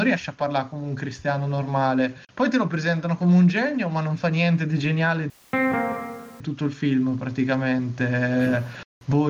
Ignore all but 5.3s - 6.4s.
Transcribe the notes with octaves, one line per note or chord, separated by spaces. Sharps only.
C4
A#3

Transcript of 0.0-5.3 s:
riesce a parlare come un cristiano normale. Poi te lo presentano come un genio, ma non fa niente di geniale in